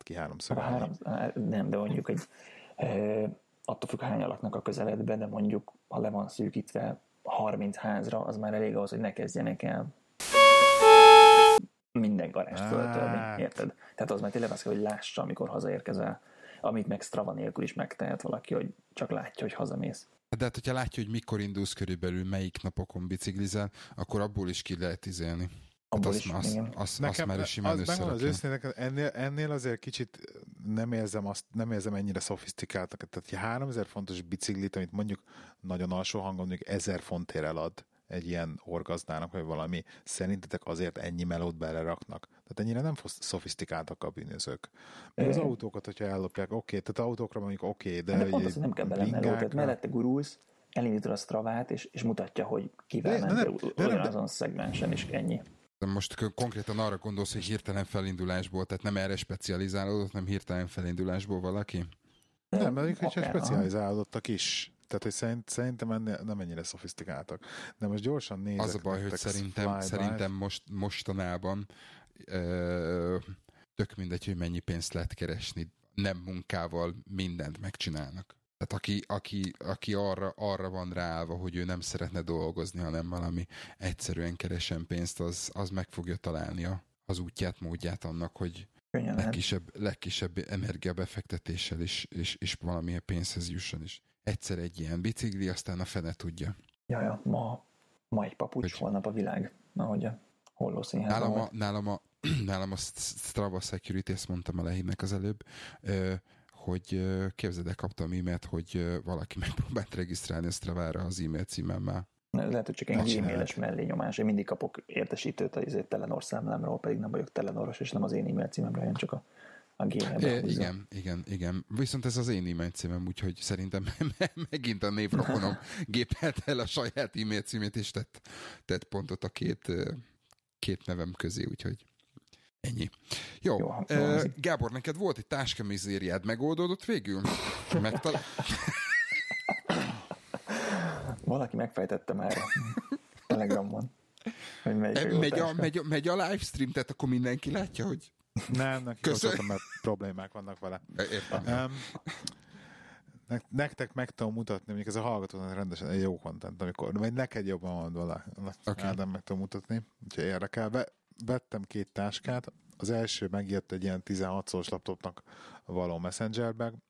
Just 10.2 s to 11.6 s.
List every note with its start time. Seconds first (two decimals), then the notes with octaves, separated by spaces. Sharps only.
10.33 C#5
10.82 A4 G#5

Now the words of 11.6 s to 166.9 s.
minden garást föltörni, hát. érted? Tehát az már tényleg az, hogy lássa, amikor hazaérkezel, amit meg Strava nélkül is megtehet valaki, hogy csak látja, hogy hazamész. De hát, hogyha látja, hogy mikor indulsz körülbelül, melyik napokon biciklizel, akkor abból is ki lehet izélni. Hát abból hát is, azt, igen. Azt, Nekem, azt már simán az, az őszintén, ennél, ennél azért kicsit nem érzem, azt, nem érzem ennyire szofisztikáltak. Tehát egy 3000 fontos biciklit, amit mondjuk nagyon alsó hangon mondjuk 1000 fontért elad, egy ilyen orgazdának, vagy valami, szerintetek azért ennyi melót beleraknak? Tehát ennyire nem szofisztikáltak a bűnözők. Még az autókat, hogyha ellopják, oké, okay, tehát autókra mondjuk oké, okay, de... de pont az, nem kell bele meló, tehát mellette gurulsz, elindítod a Stravát, és, és mutatja, hogy kivel de, mentél ugyanazon szegmensen, is ennyi. De most konkrétan arra gondolsz, hogy hirtelen felindulásból, tehát nem erre specializálódott, nem hirtelen felindulásból valaki? Nem, mert hogy specializálódottak is. Tehát, hogy szerint, szerintem ennél nem ennyire szofisztikáltak. De most gyorsan nézek. Az a baj, hogy szerintem, szerintem most, mostanában ö, tök mindegy, hogy mennyi pénzt lehet keresni. Nem munkával mindent megcsinálnak. Tehát aki, aki, aki arra, arra van ráállva, hogy ő nem szeretne dolgozni, hanem valami egyszerűen keresen pénzt, az, az meg fogja találni a, az útját, módját annak, hogy legkisebb, legkisebb energiabefektetéssel is, és, és valamilyen pénzhez jusson is. Egyszer egy ilyen bicikli, aztán a fene tudja. Ja, ja, ma, ma egy papucs, hogy... holnap a világ, ahogy a holló nálam a, nálam, a, nálam a Strava Security, ezt mondtam a lehívnek az előbb, hogy képzeld el, kaptam e-mailt, hogy valaki megpróbált regisztrálni a Strava-ra az e-mail címemmel. Lehet, hogy csak egy e-mailes mellényomás. Én mindig kapok értesítőt az Telenor számlámról, pedig nem vagyok Telenoros, és nem az én e-mail címemre jön, csak a a e, Igen, igen, igen. Viszont ez az én e-mail címem, úgyhogy szerintem megint a névrokonom gépelt el a saját e-mail címét, és tett, tett pontot a két, két nevem közé, úgyhogy ennyi. Jó, jó uh, Gábor, neked volt egy táskamizériád, megoldódott végül? Megtal- Valaki megfejtette már Telegramon. Hogy megy, e, megy, a, megy, a, megy a livestream, tehát akkor mindenki látja, hogy nem, neki Köszönöm. mert problémák vannak vele. Értem. Um, nektek meg tudom mutatni, mondjuk ez a hallgatónak rendesen egy jó content, amikor, vagy neked jobban van vele. Okay. Ádám meg tudom mutatni, úgyhogy érdekel. Be, vettem két táskát, az első megjött egy ilyen 16 szoros laptopnak való messengerbe,